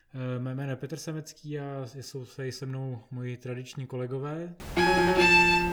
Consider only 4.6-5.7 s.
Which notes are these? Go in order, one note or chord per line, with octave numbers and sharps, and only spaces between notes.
F3 G#5
F#3
F3
F#3
F3 A5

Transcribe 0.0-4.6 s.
Mé jméno je Petr Samecký a jsou se se mnou moji tradiční kolegové.